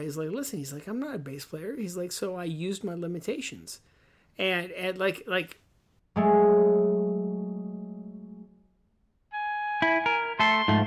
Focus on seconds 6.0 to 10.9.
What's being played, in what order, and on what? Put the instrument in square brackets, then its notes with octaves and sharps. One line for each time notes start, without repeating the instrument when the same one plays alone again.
[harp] F#3 G#3 A3
[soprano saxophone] G#5
[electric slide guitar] E4
A#4
[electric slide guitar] A3 A4 [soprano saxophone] C6
[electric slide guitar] G#2 F3 A3